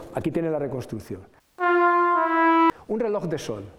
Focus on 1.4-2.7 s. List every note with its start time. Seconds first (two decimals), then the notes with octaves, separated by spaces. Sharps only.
1.61 F4
2.16 E4